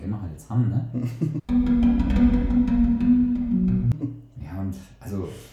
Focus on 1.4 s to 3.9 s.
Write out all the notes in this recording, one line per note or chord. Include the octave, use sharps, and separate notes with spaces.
B3
A#3
C#4
C#4
A#3
B3
C#4
B3
A#3
A#3
B3
A#3
F#3
A#2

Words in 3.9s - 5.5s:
ja, und also